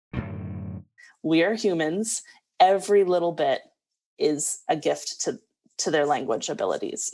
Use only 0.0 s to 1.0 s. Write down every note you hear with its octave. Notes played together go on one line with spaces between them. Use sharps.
F#2 A2 D3 D#3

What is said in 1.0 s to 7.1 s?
We are humans. Every little bit is a gift to to their language abilities.